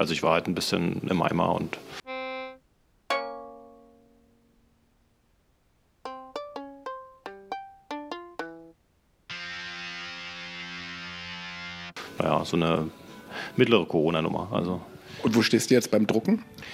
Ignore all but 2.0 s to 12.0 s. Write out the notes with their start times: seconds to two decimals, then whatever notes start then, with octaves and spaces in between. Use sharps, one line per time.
2.07 C4
3.10 A#3 C#4 C#6
6.05 C4
6.36 D5
6.56 C#4
6.86 C5
7.26 G3
7.52 G5
7.91 D4
8.11 F4
8.39 E3
9.31 F3 C4